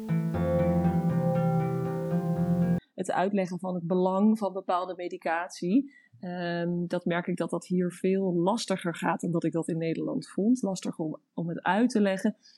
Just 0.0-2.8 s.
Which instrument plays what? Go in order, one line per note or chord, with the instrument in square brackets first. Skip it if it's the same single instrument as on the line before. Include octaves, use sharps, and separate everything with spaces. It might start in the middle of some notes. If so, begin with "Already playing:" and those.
Already playing: [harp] A3
E3
F2
E3
G3
C3
G3
E3
C3
F3
F2
A#3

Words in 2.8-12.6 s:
het uitleggen van het belang van bepaalde medicatie. Um, dat merk ik dat dat hier veel lastiger gaat dan dat ik dat in Nederland vond. Lastiger om, om het uit te leggen.